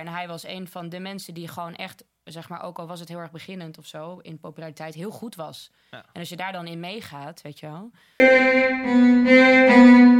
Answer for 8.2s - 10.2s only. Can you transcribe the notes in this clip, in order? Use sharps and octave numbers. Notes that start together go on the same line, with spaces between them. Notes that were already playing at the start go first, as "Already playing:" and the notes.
Already playing: C4
B3
C4
B3